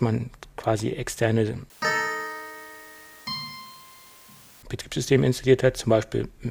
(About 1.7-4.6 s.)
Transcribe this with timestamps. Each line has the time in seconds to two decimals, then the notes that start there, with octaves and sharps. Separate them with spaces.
1.82 D#4 A4
3.27 C6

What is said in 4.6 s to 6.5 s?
Betriebssysteme installiert hat, zum Beispiel